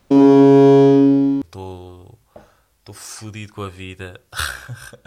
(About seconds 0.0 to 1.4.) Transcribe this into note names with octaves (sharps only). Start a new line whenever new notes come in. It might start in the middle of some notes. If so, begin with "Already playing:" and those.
C#3